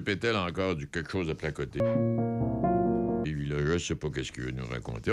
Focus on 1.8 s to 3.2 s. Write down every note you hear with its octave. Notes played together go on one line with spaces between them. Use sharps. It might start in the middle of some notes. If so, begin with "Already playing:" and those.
Already playing: A#2 C#5
A#2
A#3
C2
F#3 F4
A#3
A#3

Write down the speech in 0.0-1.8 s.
Pétel a encore du quelque chose à placoter.